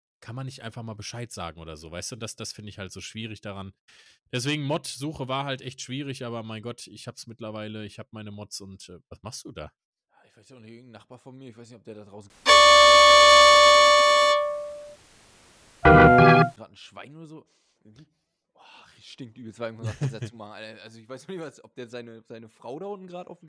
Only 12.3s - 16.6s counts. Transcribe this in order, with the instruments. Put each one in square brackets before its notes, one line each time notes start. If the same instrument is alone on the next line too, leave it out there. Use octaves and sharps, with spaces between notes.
[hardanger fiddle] D5 C#6
[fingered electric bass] D2 E3 G3 [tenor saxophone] B2 [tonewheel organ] D#3 G4 B4 [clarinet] F5
[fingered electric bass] D#3 E3 [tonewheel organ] G4 G#5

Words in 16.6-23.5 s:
gerade ein Schwein oder so. Oh, stinkt übelst, weil ich muss das dazu machen. Also ich weiß nicht, was, ob der seine, seine Frau da unten gerade auf dem